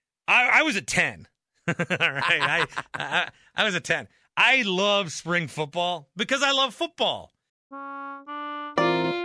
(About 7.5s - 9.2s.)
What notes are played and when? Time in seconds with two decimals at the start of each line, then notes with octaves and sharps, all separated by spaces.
7.72 C#4
8.27 D4
8.78 E3 C4 F4 A#4 D5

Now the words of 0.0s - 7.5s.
I, I was a 10. All right. I, I, I was a 10. I love spring football because I love football.